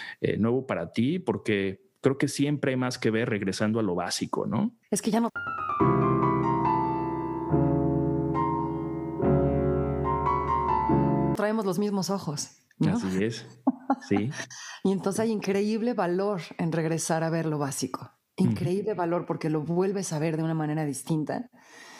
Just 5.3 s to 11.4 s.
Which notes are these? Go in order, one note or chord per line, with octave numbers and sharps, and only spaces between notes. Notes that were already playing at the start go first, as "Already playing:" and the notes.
F6
E6
D#6
D6
C#2 C3 E3 B5 C#6
C6 D6
B5 C#6
A#5 C6
A5 B5
D#2 C#3 E3
A#5 C6
D2 C#3 F#3
A#5 C6
B5 C#6
A#5 C6
A5 B5
C#2 C#3 E3